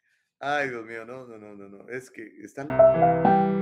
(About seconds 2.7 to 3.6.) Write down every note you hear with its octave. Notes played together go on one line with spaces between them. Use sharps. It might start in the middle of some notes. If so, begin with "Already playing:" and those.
Already playing: C2 C3
E5
E3
F5
G3 G5